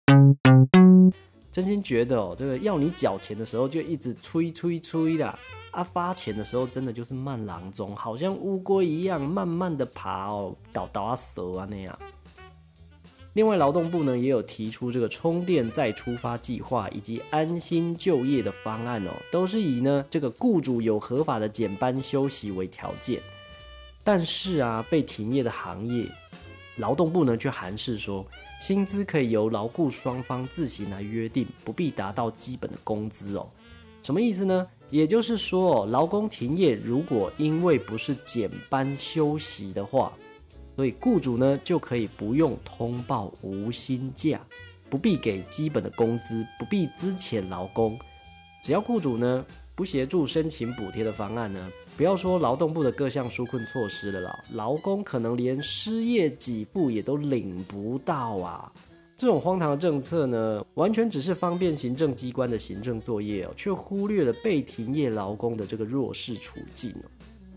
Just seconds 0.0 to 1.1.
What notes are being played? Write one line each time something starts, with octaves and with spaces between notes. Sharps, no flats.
C#3
C3
F#3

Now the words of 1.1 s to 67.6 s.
真心觉得哦，这个要你缴钱的时候就一直催催催的啊，发钱的时候真的就是慢郎中，好像乌龟一样慢慢的爬哦，倒倒啊蛇啊那样。另外，劳动部呢也有提出这个充电再出发计划以及安心就业的方案哦，都是以呢这个雇主有合法的减班休息为条件。但是啊，被停业的行业，劳动部呢却函示说，薪资可以由劳雇双方自行来约定，不必达到基本的工资哦。什么意思呢？也就是说，劳工停业如果因为不是减班休息的话。所以雇主呢就可以不用通报无薪假，不必给基本的工资，不必资遣劳工。只要雇主呢不协助申请补贴的方案呢，不要说劳动部的各项纾困措施了啦，劳工可能连失业给付也都领不到啊！这种荒唐的政策呢，完全只是方便行政机关的行政作业哦，却忽略了被停业劳工的这个弱势处境哦。